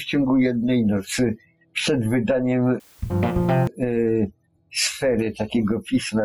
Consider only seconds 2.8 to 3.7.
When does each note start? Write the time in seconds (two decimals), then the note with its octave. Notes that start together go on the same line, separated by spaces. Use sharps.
3.02 A#2
3.10 G2 F3
3.22 A#2
3.36 A#2 F3
3.48 C3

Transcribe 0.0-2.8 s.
w ciągu jednej nocy przed wydaniem